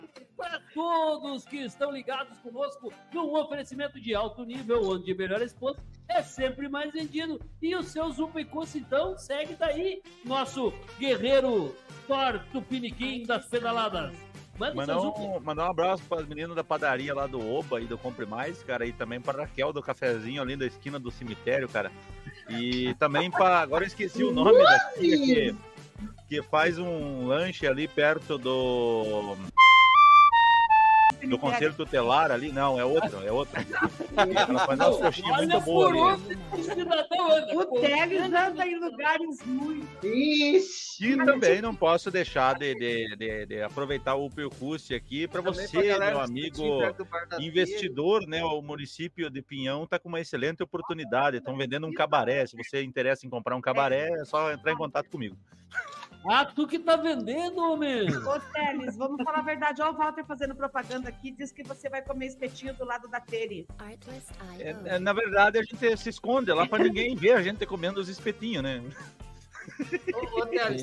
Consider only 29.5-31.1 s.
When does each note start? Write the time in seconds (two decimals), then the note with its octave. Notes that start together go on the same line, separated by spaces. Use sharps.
29.57 C6
29.94 D6
30.32 A#5
30.69 A5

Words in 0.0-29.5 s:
Para todos que estão ligados conosco num oferecimento de alto nível, onde melhor exposto é sempre mais vendido. E os seus Uva e Rússia, então, segue daí, nosso guerreiro Thor Tupiniquim das pedaladas. Manda Mandar um, mandar um abraço para as meninas da padaria lá do Oba e do Compre Mais, cara, e também para Raquel do cafezinho ali da esquina do cemitério, cara. E também para. Agora eu esqueci o nome da que, que faz um lanche ali perto do,